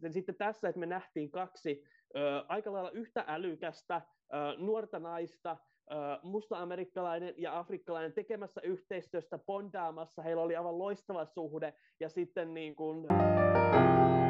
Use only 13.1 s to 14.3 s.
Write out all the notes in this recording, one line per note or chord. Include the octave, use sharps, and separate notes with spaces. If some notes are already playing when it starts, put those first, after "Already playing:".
Already playing: G2 F3 F5
D#5
D5
A#4
C2 C3 F3 G#4
G4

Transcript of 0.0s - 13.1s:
Ja sitten tässä, että me nähtiin kaksi äh, aika lailla yhtä älykästä äh, nuorta naista, musta-amerikkalainen ja afrikkalainen tekemässä yhteistyöstä, bondaamassa, heillä oli aivan loistava suhde, ja sitten niin kuin,